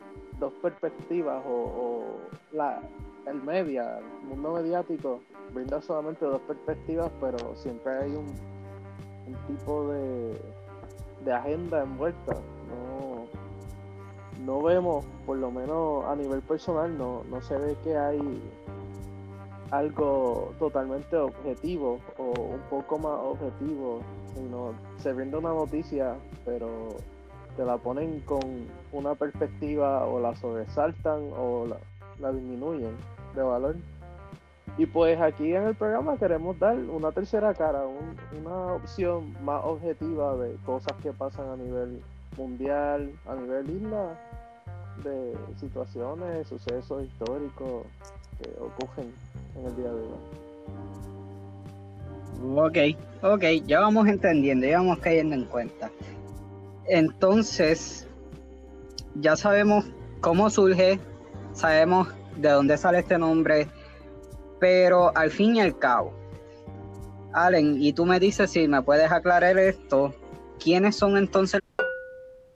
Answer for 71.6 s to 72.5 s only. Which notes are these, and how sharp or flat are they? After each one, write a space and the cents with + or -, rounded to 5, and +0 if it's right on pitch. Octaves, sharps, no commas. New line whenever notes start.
C5 -25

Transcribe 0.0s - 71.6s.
dos perspectivas o, o la, el media, el mundo mediático brinda solamente dos perspectivas, pero siempre hay un, un tipo de, de agenda envuelta. No, no vemos, por lo menos a nivel personal, no, no se ve que hay algo totalmente objetivo o un poco más objetivo, sino se brinda una noticia, pero te la ponen con una perspectiva o la sobresaltan o la, la disminuyen de valor. Y pues aquí en el programa queremos dar una tercera cara, un- una opción más objetiva de cosas que pasan a nivel mundial, a nivel isla, de situaciones, sucesos históricos que ocurren en el día de hoy. Ok, ok, ya vamos entendiendo, ya vamos cayendo en cuenta. Entonces, ya sabemos cómo surge, sabemos de dónde sale este nombre, pero al fin y al cabo, Allen, y tú me dices si me puedes aclarar esto, ¿quiénes son entonces